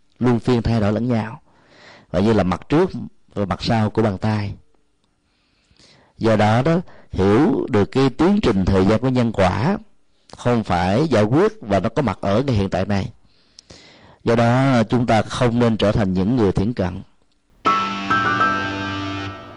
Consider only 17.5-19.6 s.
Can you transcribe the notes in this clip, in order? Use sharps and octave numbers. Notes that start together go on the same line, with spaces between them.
G2 C#6 E6
E6 G6
D6 F#6
E6 G6